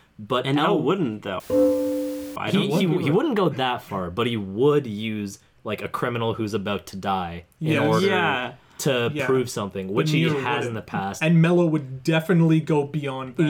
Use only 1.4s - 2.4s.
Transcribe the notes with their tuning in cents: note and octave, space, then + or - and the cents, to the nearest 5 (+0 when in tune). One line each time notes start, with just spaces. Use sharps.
D4 -10 C5 -40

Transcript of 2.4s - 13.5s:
I don't. he, think he, he wouldn't go that far, but he would use like a criminal who's about to die in Yes. order Yeah. To Yeah. prove something, which he has wouldn't. in the past. And Mello would definitely go beyond that.